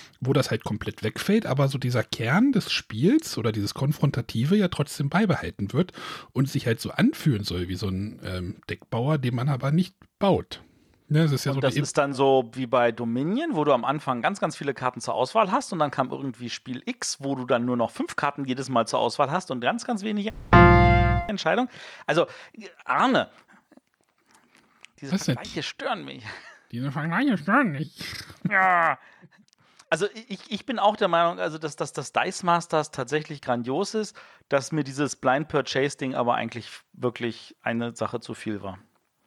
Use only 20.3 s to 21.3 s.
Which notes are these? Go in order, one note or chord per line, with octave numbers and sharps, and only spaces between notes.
B1 G#2 F3 F5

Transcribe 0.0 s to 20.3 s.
wo das halt komplett wegfällt, aber so dieser Kern des Spiels oder dieses Konfrontative ja trotzdem beibehalten wird und sich halt so anfühlen soll wie so ein ähm, Deckbauer, den man aber nicht baut. Ja, das ist, ja so das ist dann so wie bei Dominion, wo du am Anfang ganz, ganz viele Karten zur Auswahl hast und dann kam irgendwie Spiel X, wo du dann nur noch fünf Karten jedes Mal zur Auswahl hast und ganz, ganz wenige